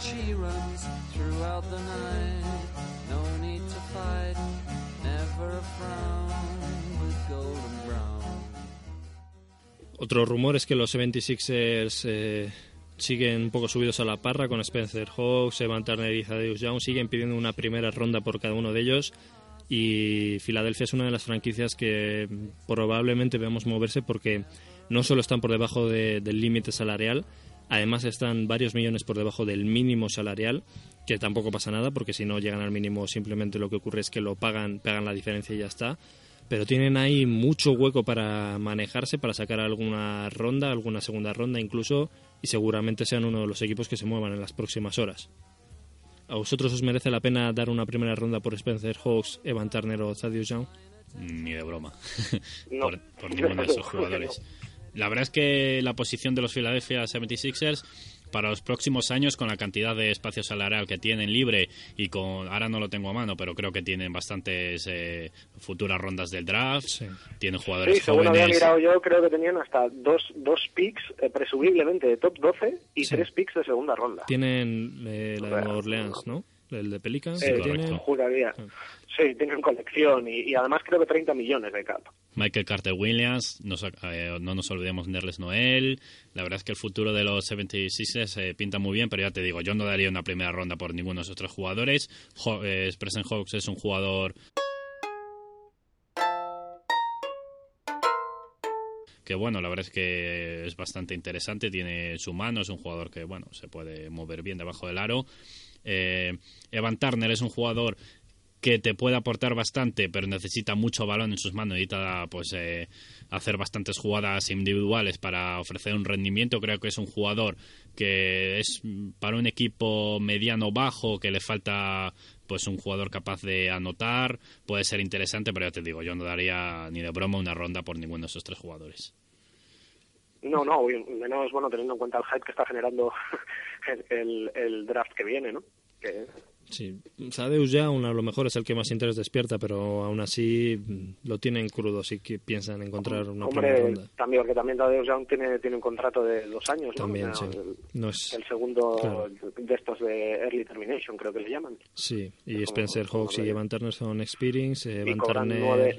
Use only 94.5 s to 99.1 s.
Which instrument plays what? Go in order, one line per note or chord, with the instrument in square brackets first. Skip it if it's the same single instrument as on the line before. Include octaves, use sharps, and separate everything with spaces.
[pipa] C#5
G#4
F3 E5 A5
A#5
C#5
D4
A#4 B4 E5 C6
A4